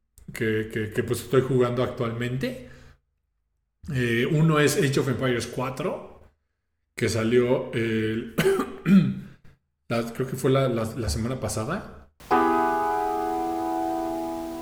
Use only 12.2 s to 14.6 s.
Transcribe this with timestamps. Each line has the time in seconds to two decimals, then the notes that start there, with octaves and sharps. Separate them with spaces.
12.31 B3 E4 G4 G#4